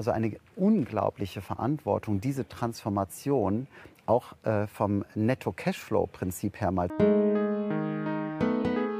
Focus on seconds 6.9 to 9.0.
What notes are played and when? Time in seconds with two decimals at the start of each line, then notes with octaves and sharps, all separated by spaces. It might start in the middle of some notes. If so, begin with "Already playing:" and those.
Already playing: D#4
7.00 G#3 A3
7.35 G#4
7.70 D#3
8.06 D#4
8.41 A3 B3
8.65 B3
8.76 G#4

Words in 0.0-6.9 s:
also eine unglaubliche Verantwortung, diese Transformation auch äh, vom Netto-Cashflow-Prinzip her mal